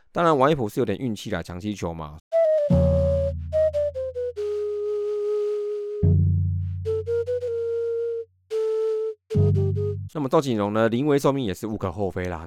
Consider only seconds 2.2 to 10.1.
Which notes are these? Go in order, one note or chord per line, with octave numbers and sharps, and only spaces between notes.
E5
D#5
D5
E2 C#3 F3 A#3 C#5
D#5
D5
C5
B4
G#4
F#2 D3 F3
A4
A#4
B4
B4
A#4
A4
A4
G2 D3 F3 A3 G#4
G4
G#4